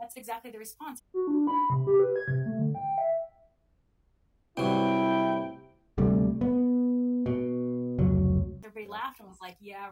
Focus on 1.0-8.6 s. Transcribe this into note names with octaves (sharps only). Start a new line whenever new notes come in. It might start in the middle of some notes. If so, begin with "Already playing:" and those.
F#4
D4
B5
C3
G4
B4
G#6
C3
A3
D3
G5
E5
G2 C3 F#3 E4 G5
D2 C3 G3 A3
B3
B2
F1 C#2 F#3